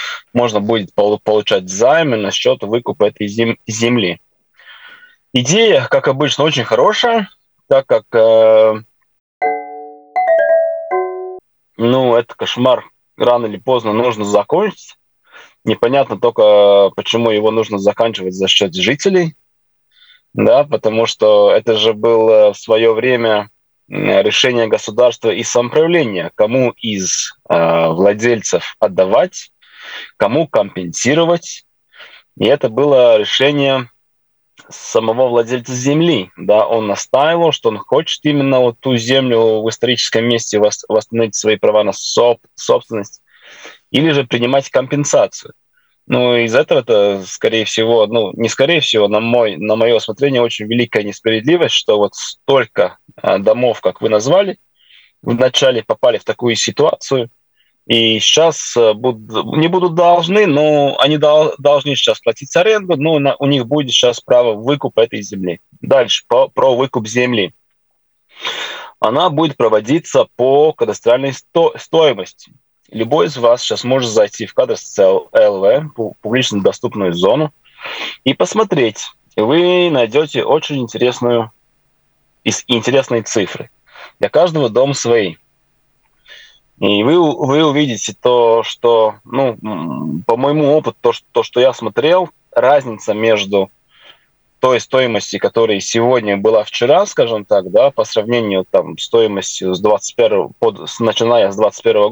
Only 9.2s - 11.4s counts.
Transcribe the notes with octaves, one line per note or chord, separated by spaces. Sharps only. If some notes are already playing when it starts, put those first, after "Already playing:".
D4 A4 C#5 F#5
F#5
E5
D5
E5
F#4 C#5 F#5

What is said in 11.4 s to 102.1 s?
ну, это кошмар рано или поздно нужно закончить. Непонятно только, почему его нужно заканчивать за счет жителей, да, потому что это же было в свое время решение государства и самоуправления, кому из э, владельцев отдавать, кому компенсировать. И это было решение самого владельца земли. Да, он настаивал, что он хочет именно вот ту землю в историческом месте восстановить свои права на собственность или же принимать компенсацию. Ну, из этого это, скорее всего, ну, не скорее всего, на, мой, на мое усмотрение, очень великая несправедливость, что вот столько а, домов, как вы назвали, вначале попали в такую ситуацию– и сейчас э, будут, не будут должны, но они дол, должны сейчас платить аренду, но на, у них будет сейчас право выкупа этой земли. Дальше, по, про выкуп земли. Она будет проводиться по кадастральной сто, стоимости. Любой из вас сейчас может зайти в кадастр ЛВ, публично доступную зону, и посмотреть. Вы найдете очень интересную, интересные цифры. Для каждого дом свои. И вы, вы увидите то, что, ну, по моему опыту, то, что, то, что я смотрел, разница между той стоимостью, которая сегодня была вчера, скажем так, да, по сравнению там стоимостью с 21, под, начиная с 21